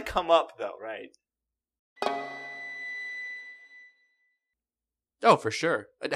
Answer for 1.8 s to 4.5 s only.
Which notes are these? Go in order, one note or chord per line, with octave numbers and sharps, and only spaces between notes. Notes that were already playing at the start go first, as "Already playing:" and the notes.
C#3 G#4 B6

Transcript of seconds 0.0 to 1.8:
come up though, right?